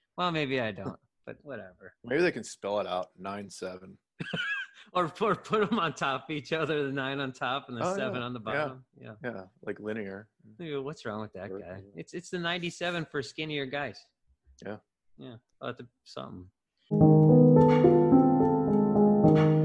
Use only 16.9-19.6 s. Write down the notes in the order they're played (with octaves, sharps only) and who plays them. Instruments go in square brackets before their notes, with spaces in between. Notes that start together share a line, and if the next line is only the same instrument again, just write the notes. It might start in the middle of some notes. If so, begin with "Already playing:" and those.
Already playing: [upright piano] D#3 G#3
D#3
B3
A4
F4
C4
A4
G#3
G#3
D#3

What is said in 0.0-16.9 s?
Well, maybe I don't, but whatever. Maybe they can spell it out nine seven. Or, or put them on top of each other, the nine on top and the Oh, seven yeah. on the bottom. Yeah. Yeah, like linear. What's wrong with that guy? It's it's the 97 for skinnier guys. Yeah. Yeah. I'll have to something.